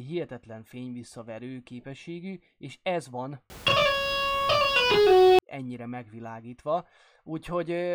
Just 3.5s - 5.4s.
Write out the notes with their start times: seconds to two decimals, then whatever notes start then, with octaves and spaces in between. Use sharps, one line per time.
3.68 C#5
3.76 D5
3.85 C#5
4.49 D5
4.61 C#5
4.76 B4
4.91 G#4
5.07 F#4